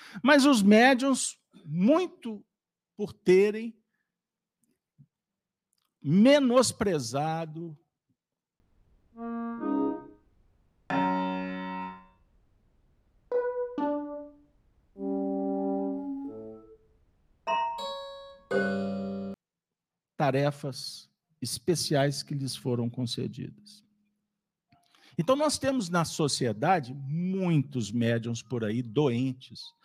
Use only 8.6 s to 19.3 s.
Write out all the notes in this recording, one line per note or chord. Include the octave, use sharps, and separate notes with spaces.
A#3
C#2 D#4
F#2
B4
D4
G3 C#4
A2 A4
E5 A#5 C6
C#5
G2 C#3 G4 C5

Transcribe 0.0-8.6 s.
Mas os médiums, muito por terem menosprezado